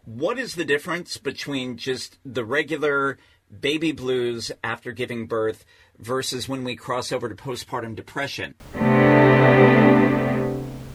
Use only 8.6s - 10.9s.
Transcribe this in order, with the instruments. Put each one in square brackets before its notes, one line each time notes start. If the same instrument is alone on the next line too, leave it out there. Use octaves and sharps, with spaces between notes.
[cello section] C3 A3 B3 D4 G4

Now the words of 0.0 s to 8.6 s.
What is the difference between just the regular baby blues after giving birth versus when we cross over to postpartum depression?